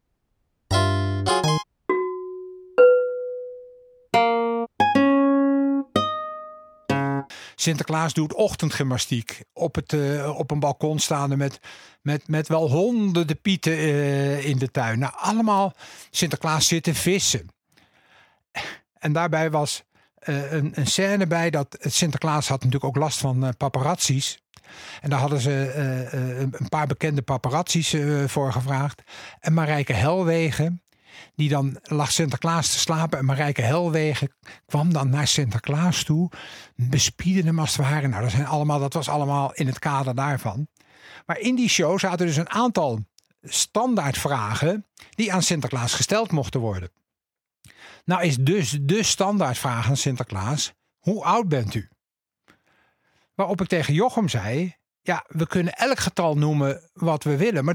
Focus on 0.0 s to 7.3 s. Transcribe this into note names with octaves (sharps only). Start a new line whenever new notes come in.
G2 F4 E5 A#5
F#3 F4 G#4
D#3 G#5 C6
F#4
B4
A#3
G#5
C#4
D#5
C#3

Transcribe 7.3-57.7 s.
Sinterklaas doet ochtendgymnastiek op, het, uh, op een balkon staande met, met, met wel honderden pieten uh, in de tuin. Nou, allemaal Sinterklaas zitten vissen. En daarbij was een, een scène bij dat Sinterklaas had natuurlijk ook last van paparazzi's. En daar hadden ze een paar bekende paparazzi's voor gevraagd. En Marijke Helwegen, die dan lag Sinterklaas te slapen. En Marijke Helwegen kwam dan naar Sinterklaas toe. Bespieden hem als het ware. Nou, dat, zijn allemaal, dat was allemaal in het kader daarvan. Maar in die show zaten dus een aantal standaardvragen die aan Sinterklaas gesteld mochten worden. Nou is dus de standaardvraag aan Sinterklaas: hoe oud bent u? Waarop ik tegen Jochem zei: ja, we kunnen elk getal noemen wat we willen, maar